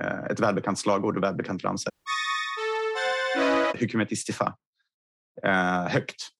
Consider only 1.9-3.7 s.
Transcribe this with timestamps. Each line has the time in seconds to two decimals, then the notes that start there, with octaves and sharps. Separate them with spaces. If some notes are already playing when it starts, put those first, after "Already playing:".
2.06 C#6 D#6 A6 A#6
2.57 A4
2.95 C5 F#5 A6
3.34 C#4 E4 B4 D#5